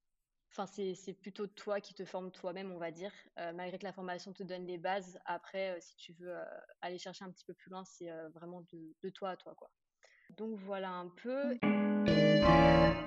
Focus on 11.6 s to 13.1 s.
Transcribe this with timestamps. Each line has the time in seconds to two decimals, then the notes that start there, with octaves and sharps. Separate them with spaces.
11.63 G#3 B3 D4
12.08 D#3 E3 D5
12.42 D1 E3 A#3 C#4 D#4 F4 E5